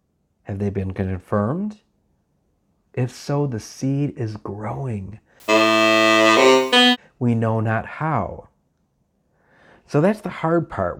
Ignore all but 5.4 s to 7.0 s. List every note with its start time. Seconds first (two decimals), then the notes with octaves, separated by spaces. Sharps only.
5.49 A2
6.37 C3
6.73 B3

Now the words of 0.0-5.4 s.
Have they been confirmed? If so, the seed is growing.